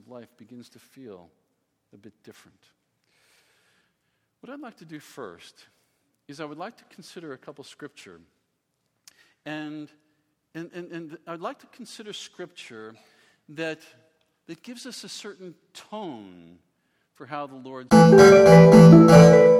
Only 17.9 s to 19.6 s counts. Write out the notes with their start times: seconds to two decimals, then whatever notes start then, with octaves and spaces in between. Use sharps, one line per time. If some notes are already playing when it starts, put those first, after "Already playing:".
17.91 E3 A3
18.12 G4
18.18 D3 G3
18.32 D5
18.46 E3
18.52 B4
18.72 E3 A3
18.92 E4
19.08 E3
19.12 D3 D5
19.33 B4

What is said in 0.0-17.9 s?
of life begins to feel a bit different. What I'd like to do first is I would like to consider a couple scripture. And, and, and, and I'd like to consider scripture that, that gives us a certain tone for how the Lord